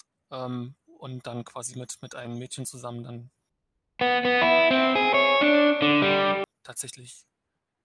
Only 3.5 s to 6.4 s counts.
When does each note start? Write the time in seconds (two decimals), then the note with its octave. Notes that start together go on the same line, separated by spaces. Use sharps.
4.01 B3
4.25 B3
4.42 E4
4.71 C4
4.95 G#4
5.14 C#5
5.41 D4
5.82 D3
6.02 G3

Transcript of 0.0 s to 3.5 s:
ähm, und dann quasi mit, mit einem Mädchen zusammen dann